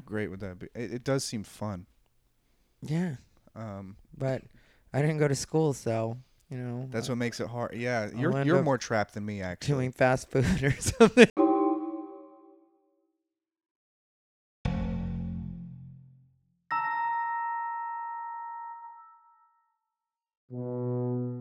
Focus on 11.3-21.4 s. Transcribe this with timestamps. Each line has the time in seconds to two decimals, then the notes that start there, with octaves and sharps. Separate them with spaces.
11.37 D#4 E4 G4 C#5 G5 C6
14.65 F1
16.71 A5 A#5 E6 A#6
20.51 B2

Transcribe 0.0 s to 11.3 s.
great would that be? It, it does seem fun. yeah, Um, but I didn't go to school, so you know, that's uh, what makes it hard. Yeah, you're end you're up more trapped than me actually. doing fast food or something.